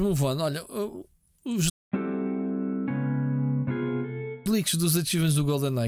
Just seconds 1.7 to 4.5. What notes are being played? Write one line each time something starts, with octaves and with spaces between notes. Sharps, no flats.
G3 C4 E4 F#4 G4 A4
C#3 G#3 B3 C#4
C3 B3 D#4 F4 G#4
A4